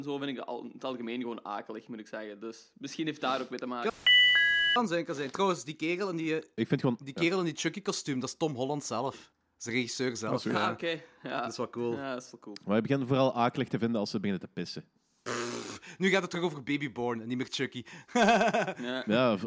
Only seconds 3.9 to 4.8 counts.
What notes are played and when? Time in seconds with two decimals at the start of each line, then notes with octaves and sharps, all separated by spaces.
4.07 B6 F#7
4.35 G#6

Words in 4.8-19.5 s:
Kan zijn, kan zijn. Trouwens, die kerel in die, Ik vind gewoon... die, ja. kerel in die Chucky-kostuum, dat is Tom Holland zelf. Dat is de regisseur zelf. ja. Ah, oké. Ja. Dat is wel cool. Ja, dat is wel cool. Maar ik begin vooral akelig te vinden als ze beginnen te pissen. Nu gaat het terug over Baby Born en niet meer Chucky. Ja.